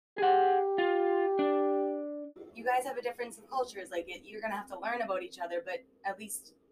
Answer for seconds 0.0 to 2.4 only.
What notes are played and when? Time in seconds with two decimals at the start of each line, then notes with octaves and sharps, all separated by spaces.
0.18 G4 G#4 F#5
0.78 F4
1.39 D4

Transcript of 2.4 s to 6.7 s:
"You guys have a difference of cultures. Like it, you're gonna have to learn about each other, but at least."